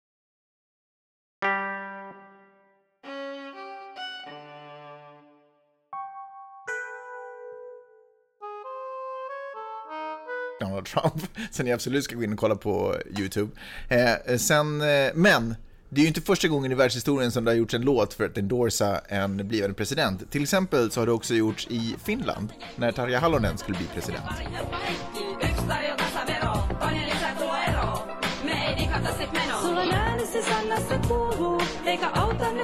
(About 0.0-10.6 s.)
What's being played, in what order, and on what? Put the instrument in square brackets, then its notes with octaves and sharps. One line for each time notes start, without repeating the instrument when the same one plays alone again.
[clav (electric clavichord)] G3 G4
[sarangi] C#4
G4
F#5
D3
[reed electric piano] G5 C#6
[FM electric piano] A4 B4 G5 [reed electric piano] F#6
[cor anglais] G#4
C5
C#5
A4
D#4
B4